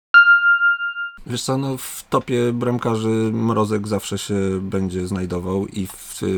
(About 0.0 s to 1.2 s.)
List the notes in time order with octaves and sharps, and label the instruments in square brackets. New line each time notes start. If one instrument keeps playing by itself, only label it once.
[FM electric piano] F6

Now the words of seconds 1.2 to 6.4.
Wiesz co, no w topie bramkarzy Mrozek zawsze się będzie znajdował i w